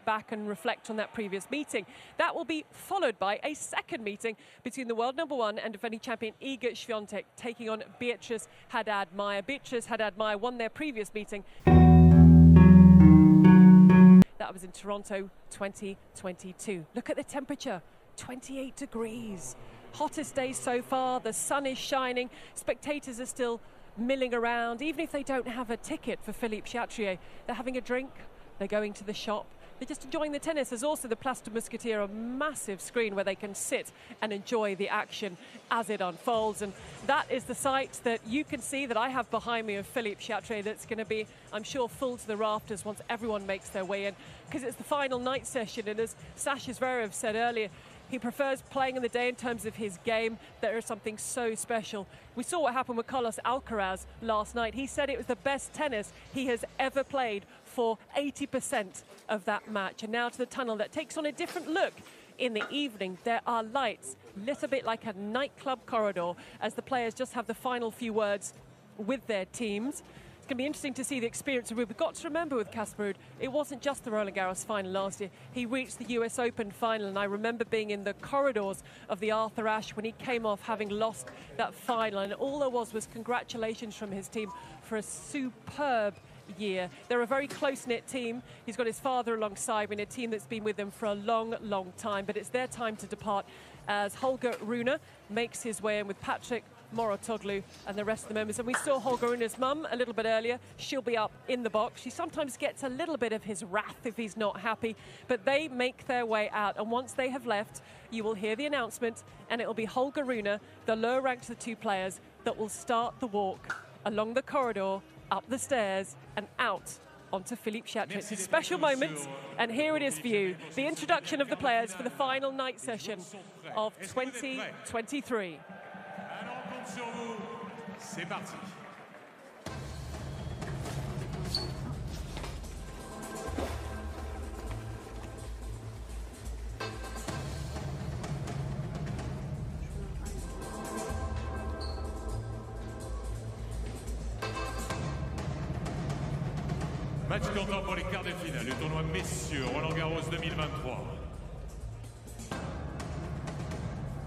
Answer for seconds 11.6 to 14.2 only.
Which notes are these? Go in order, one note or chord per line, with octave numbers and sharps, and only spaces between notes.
E2 F#4
E2
F#3
D#3
F#3
F#3